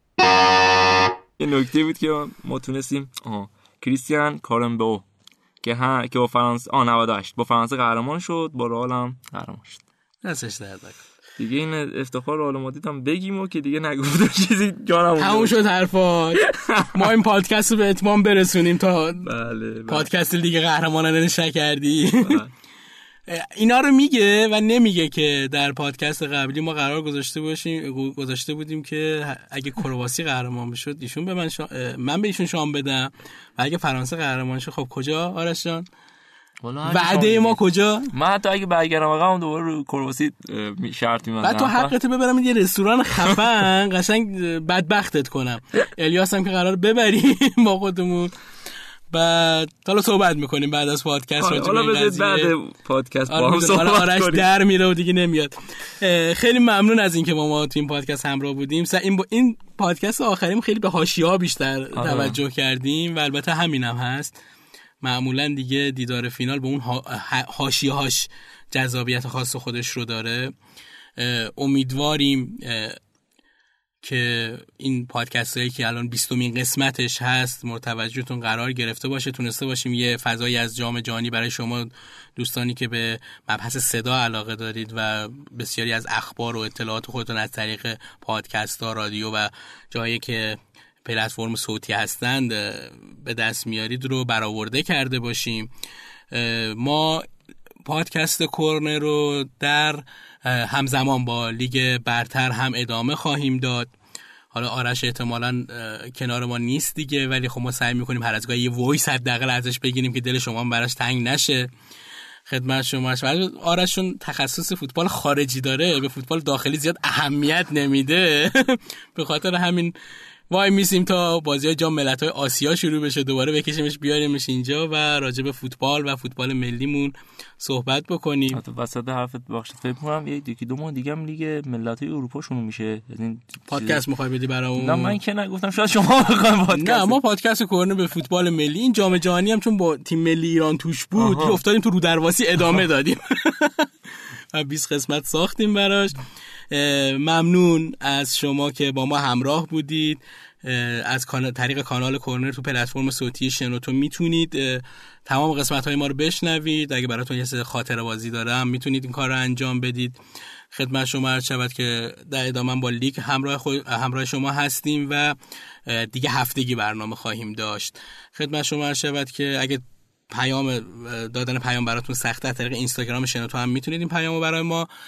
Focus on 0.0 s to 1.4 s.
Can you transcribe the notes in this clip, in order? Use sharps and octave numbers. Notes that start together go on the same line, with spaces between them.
F#4 A#4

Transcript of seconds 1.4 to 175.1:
یه نکته بود که ما تونستیم آها. کریستیان کارمبو که ها که با فرانسه آ 98 با فرانسه قهرمان شد با رئال هم قهرمان شد. دستش درد نکن. دیگه این افتخار رئال مادرید هم بگیم و که دیگه نگفتم چیزی جانم تموم شد حرفات ما این پادکست رو به اتمام برسونیم تا بله, بله. پادکست دیگه قهرمانان کردی. اینا رو میگه و نمیگه که در پادکست قبلی ما قرار گذاشته باشیم گذاشته بودیم که اگه کرواسی قهرمان بشد ایشون به من من به ایشون شام بدم و اگه فرانسه قهرمان شد خب کجا؟ آرش جان؟ وعده ما کجا؟ من حتی اگه برگردم آقا دوباره رو کرواسی شرط می‌بندم. بعد تو حقت ببرم یه رستوران خفن قشنگ بدبختت کنم. الیاس هم که قرار ببری با خودمون. بعد حالا صحبت می‌کنیم بعد از پادکست آره، حالا بذارید بعد پادکست با هم صحبت آرش در میره و دیگه نمیاد. خیلی ممنون از اینکه ما ما تو این پادکست همراه بودیم. این با این پادکست آخریم خیلی به حاشیه‌ها بیشتر آره. توجه کردیم و البته همینم هم هست. معمولا دیگه دیدار فینال به اون حاشیه هاش جذابیت خاص خودش رو داره. امیدواریم که این پادکست هایی که الان بیستمین قسمتش هست مرتوجهتون قرار گرفته باشه. تونسته باشیم یه فضایی از جام جهانی برای شما دوستانی که به مبحث صدا علاقه دارید و بسیاری از اخبار و اطلاعات خودتون از طریق پادکست ها رادیو و جایی که پلتفرم صوتی هستند به دست میارید رو برآورده کرده باشیم. ما پادکست کورنر رو در همزمان با لیگ برتر هم ادامه خواهیم داد. حالا آرش احتمالا کنار ما نیست دیگه ولی خب ما سعی می‌کنیم هر از گاهی یه voice حداقل ازش بگیریم که دل شما براش تنگ نشه. خدمت شما آرشون تخصص فوتبال خارجی داره به فوتبال داخلی زیاد اهمیت نمیده. به خاطر همین وای میسیم تا بازی جام ملت های آسیا شروع بشه. دوباره بکشیمش بیاریمش اینجا و راجع به فوتبال و فوتبال ملیمون صحبت بکنیم. حتی وسط حرفت بخشید فکر کنم یکی دو ماه دیگه هم لیگ ملت های اروپا شروع میشه. یعنی پادکست می‌خوای بدی برامون نه من که نگفتم شاید شما بخواید پادکست نه ما پادکست کورنر به فوتبال ملی این جام جهانی هم چون با تیم ملی ایران توش بود افتادیم تو رو درواسی ادامه دادیم. و 20 قسمت ساختیم براش. ممنون از شما که با ما همراه بودید. از طریق کانال کورنر تو پلتفرم صوتی شنوتو می‌تونید. تمام قسمت های ما رو بشنوید. اگه براتون یه خاطر بازی دارم می‌تونید این کار رو انجام بدید. خدمت شما عرض شود که در ادامه با لیک همراه, همراه شما هستیم و دیگه هفتگی برنامه خواهیم داشت. خدمت شما عرض شود که اگه پیام دادن پیام براتون سخته طریق اینستاگرام شنوتو هم می‌تونید این پیامو برای ما